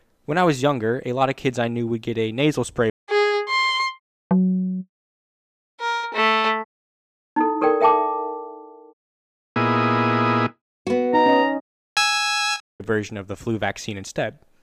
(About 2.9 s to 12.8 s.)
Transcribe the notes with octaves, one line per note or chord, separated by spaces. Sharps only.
G#4
C6
F#3
A#4
A3
D#4 E4 A4
G4 A4 A#4 D5 G5
A#4 E5 G5 A5 D6
A#2 B3 E4 G#4 D#5
B3 F#4
D#4 A#5
C#4 D#5
G#5 E6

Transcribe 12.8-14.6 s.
version of the flu vaccine instead.